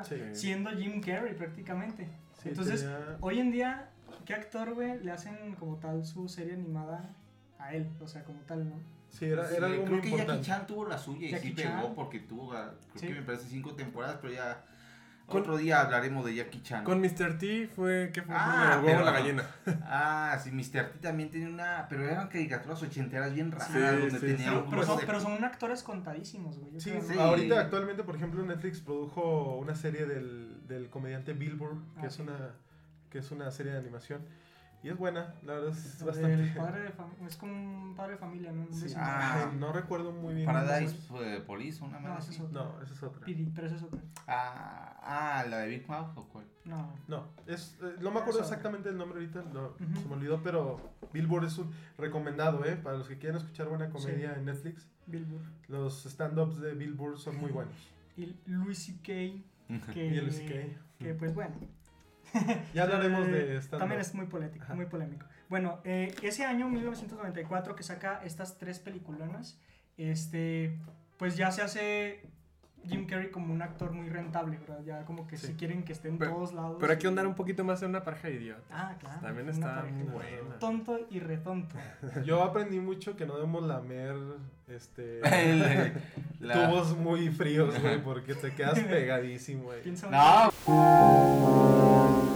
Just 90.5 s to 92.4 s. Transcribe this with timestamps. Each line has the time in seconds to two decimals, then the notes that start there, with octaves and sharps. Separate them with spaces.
90.67 D#3 F4 G5 G#5
91.00 C#2
91.40 C3